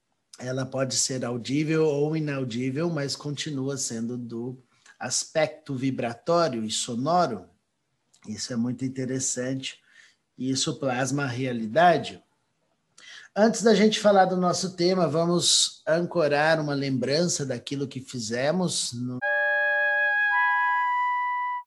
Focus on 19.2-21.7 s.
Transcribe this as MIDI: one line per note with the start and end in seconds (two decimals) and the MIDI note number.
19.23 20.09 74
19.23 20.89 80
20.32 21.58 83